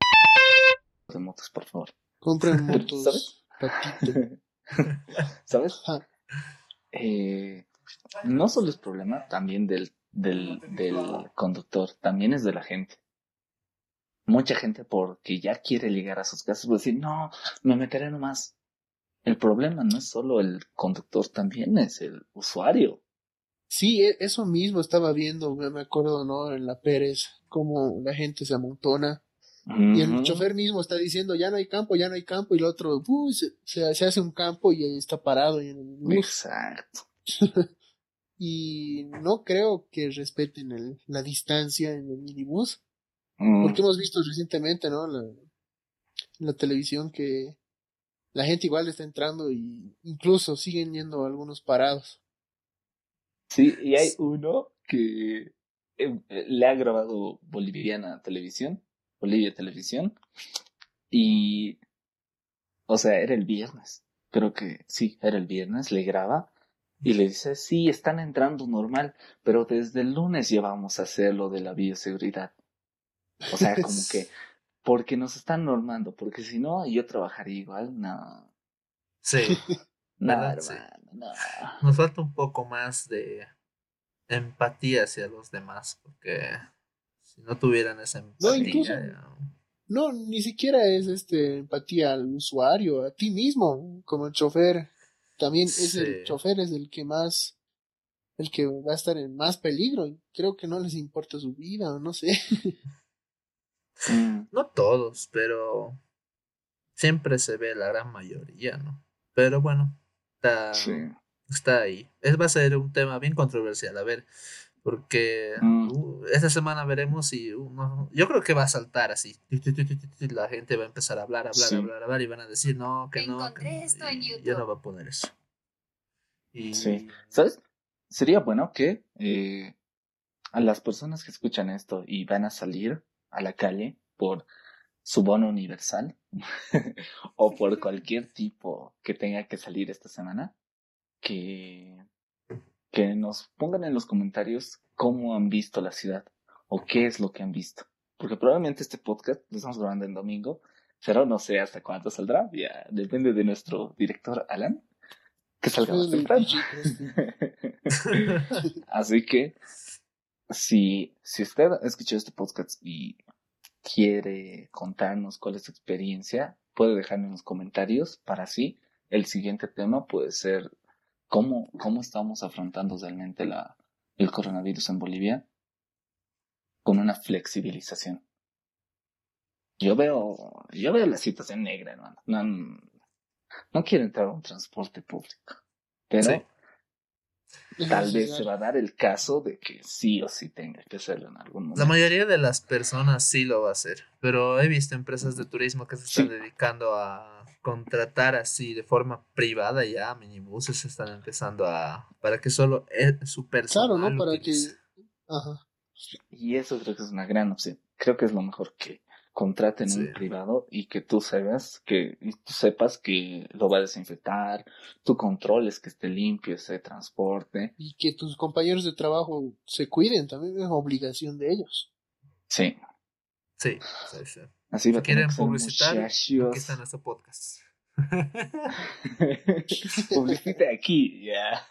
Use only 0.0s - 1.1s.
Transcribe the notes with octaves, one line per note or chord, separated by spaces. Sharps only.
B5
A5
A5
C5